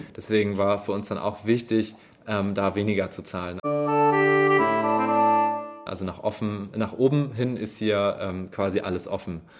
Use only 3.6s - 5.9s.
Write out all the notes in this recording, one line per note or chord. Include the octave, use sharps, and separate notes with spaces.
D3 D5
A4
G4
G4
A2 E4
D4
C4
D4